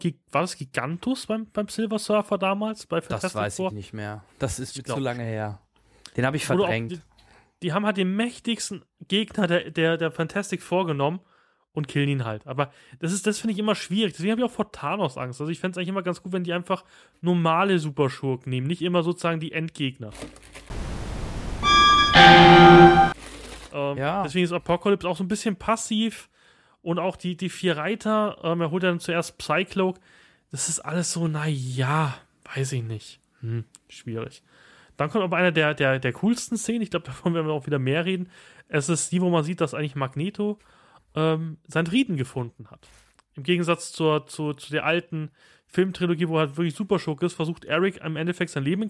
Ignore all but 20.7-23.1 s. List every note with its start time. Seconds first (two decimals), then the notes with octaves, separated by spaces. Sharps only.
21.64 D6 G#6
22.15 E2 F3 G5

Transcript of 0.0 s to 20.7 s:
Gig- war das Gigantus beim, beim Silver Surfer damals? Bei Das Fantastic weiß Four? ich nicht mehr. Das ist Ich zu glaub- lange her. Den habe ich auch verdrängt. Die, die haben halt den mächtigsten Gegner der, der, der Fantastic vorgenommen und killen ihn halt. Aber das ist, das finde ich immer schwierig. Deswegen habe ich auch vor Thanos Angst. Also ich fände es eigentlich immer ganz gut, wenn die einfach normale Superschurken nehmen, nicht immer sozusagen die Endgegner.